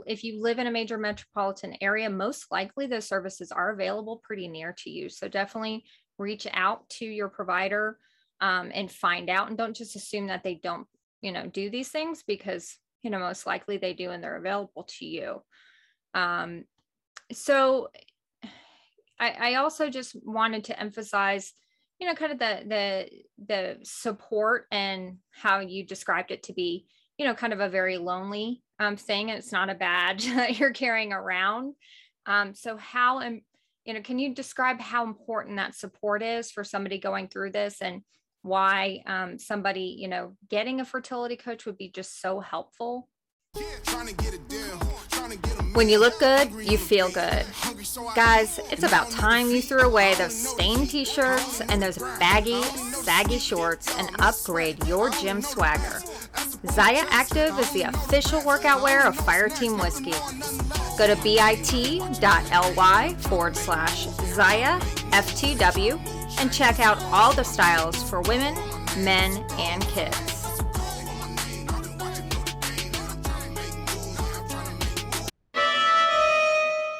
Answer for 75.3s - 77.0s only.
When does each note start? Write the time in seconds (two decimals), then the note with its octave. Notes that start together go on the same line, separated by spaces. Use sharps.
75.54 D5 E5
76.09 D#5